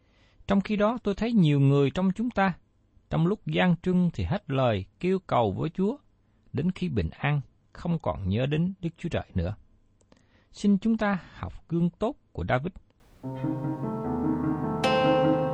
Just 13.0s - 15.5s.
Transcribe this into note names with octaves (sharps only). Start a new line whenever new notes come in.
C3
D#3
D#3
A3
E2
D#3
D#3
A3
A3 C4
D#3
D#3